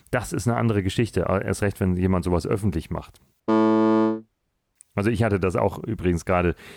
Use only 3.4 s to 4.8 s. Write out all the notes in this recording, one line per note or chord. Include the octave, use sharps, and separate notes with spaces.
A2